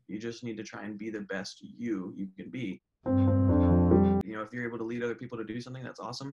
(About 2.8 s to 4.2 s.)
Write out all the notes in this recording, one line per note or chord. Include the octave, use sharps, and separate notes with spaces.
G2 C4
C4
F2 D4
F3
G3